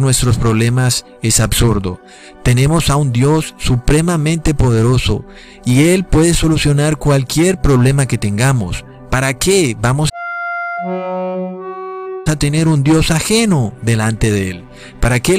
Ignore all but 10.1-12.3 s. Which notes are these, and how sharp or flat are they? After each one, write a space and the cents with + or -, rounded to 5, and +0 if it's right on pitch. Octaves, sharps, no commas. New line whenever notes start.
F5 -10
F#3 -10
F#4 +30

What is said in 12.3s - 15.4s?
a tener un Dios ajeno delante de Él? ¿Para qué